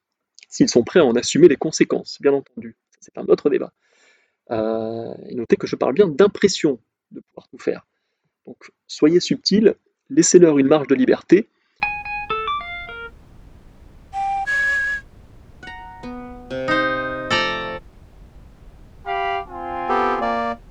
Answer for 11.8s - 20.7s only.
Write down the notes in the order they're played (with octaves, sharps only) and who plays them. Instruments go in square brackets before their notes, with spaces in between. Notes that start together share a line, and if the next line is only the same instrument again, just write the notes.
[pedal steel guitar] G#5
G#5
A4
D6
F5
A#4
[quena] G5
G#6
[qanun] F#5 A#5
B3
C3
[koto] D#4 C5
[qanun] F3 A3 [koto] A4 D5 A#5
[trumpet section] G4 F5 B5
C4 F4 G#5
[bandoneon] B3 G4 A4
A#3 D5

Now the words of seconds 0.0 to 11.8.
s'ils sont prêts à en assumer les conséquences, bien entendu. C'est un autre débat. et notez que je parle bien d'impression, de pouvoir tout faire. Donc soyez subtil, laissez-leur une marge de liberté,